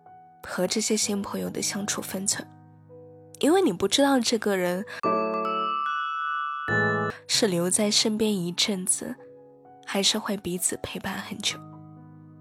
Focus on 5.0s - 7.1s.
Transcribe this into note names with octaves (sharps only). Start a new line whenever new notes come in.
F#3 A3 E4 D6
D6
E6
F#6
A2 E3 G#3 A6